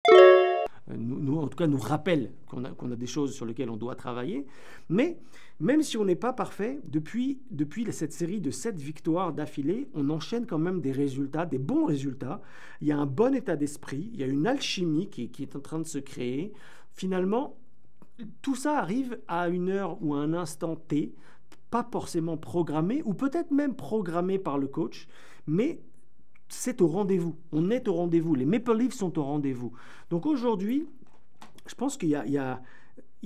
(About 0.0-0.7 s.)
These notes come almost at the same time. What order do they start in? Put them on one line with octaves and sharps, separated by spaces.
F5 A4 F#4 D#5 C#5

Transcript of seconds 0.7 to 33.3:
euh, nous, en tout cas, nous rappelle qu'on a, des choses sur lesquelles on doit travailler. Mais même si on n'est pas parfait, depuis, cette série de sept victoires d'affilée, on enchaîne quand même des résultats, des bons résultats. Il y a un bon état d'esprit, il y a une alchimie qui, qui est en train de se créer. Finalement, tout ça arrive à une heure ou à un instant T pas forcément programmé, ou peut-être même programmé par le coach, mais c'est au rendez-vous. On est au rendez-vous. Les Maple Leafs sont au rendez-vous. Donc aujourd'hui, je pense qu'il y a,